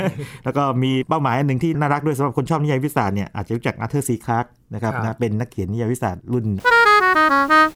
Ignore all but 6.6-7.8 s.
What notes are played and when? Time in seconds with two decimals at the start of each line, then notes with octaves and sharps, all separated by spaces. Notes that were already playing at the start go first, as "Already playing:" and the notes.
6.65 B4
6.71 A#4
6.85 G#4
7.00 F#4
7.15 D#4
7.29 C#4
7.49 D#4